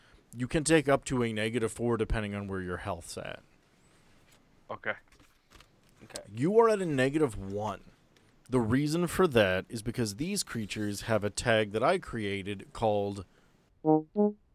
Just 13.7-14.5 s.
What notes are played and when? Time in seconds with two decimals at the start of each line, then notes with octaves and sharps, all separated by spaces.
13.86 D#3
14.17 G#3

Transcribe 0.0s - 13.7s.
you can take up to a negative four depending on where your health's at. Okay. Okay. You are at a negative one. The reason for that is because these creatures have a tag that I created called